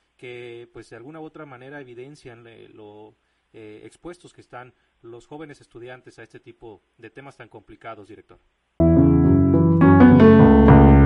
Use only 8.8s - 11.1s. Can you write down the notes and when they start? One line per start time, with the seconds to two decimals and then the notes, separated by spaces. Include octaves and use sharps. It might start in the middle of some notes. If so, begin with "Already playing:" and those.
Already playing: E2 E4
8.96 C#3
9.24 F#2
9.54 E3
9.81 F#2 C#4
10.00 B3
10.11 C#3
10.20 A3
10.39 C#2
10.68 C#2